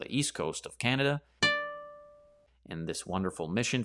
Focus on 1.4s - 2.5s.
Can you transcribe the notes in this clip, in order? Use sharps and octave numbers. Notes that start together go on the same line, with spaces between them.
D5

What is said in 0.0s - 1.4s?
the East Coast of Canada